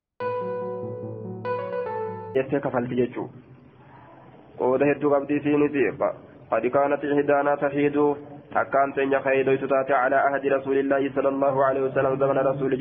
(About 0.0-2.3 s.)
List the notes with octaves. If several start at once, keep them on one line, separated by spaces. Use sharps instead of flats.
A2 B4
F#3
F#3
A2
A2
F#3
F#3 B4
C#5
A2
B4
G#2 A4
F#3